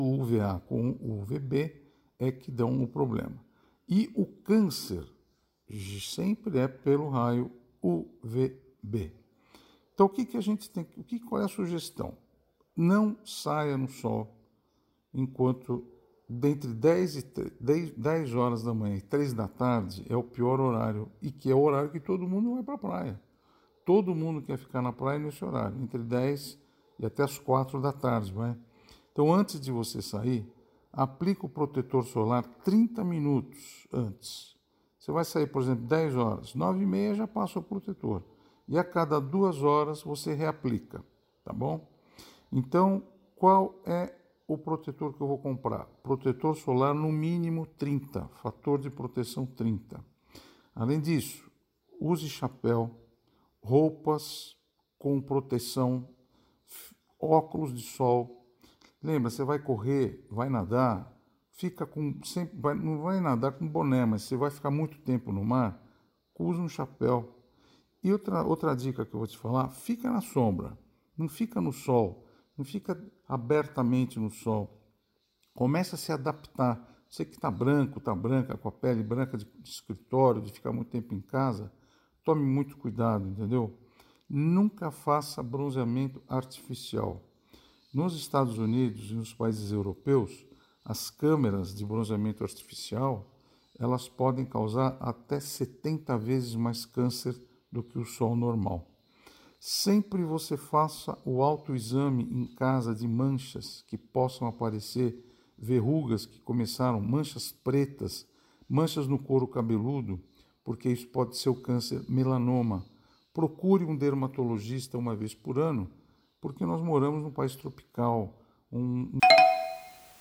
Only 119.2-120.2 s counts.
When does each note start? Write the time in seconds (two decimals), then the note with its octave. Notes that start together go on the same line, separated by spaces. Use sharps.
119.23 F#5
119.30 E5
119.38 F#5